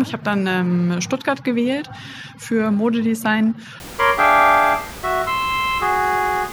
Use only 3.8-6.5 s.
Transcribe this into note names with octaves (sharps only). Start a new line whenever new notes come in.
A#4 C#5 B5 C6 D6
D4 G#4 E5 F5 G5 D6
F#4 E5
C6 E6
F#4 G#4